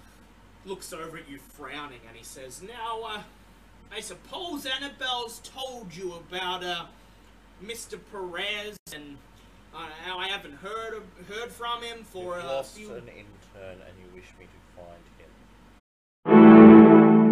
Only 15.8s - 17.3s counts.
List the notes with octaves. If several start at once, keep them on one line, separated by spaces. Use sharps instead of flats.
E3 G3 A3 E4 F#4 A4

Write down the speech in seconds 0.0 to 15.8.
Looks over at you frowning, and he says, Now, uh, I suppose Annabelle's told you about, uh, Mr. Perez, and uh, how I haven't heard of, heard from him for You've a lost few... an intern and you wish me to find him.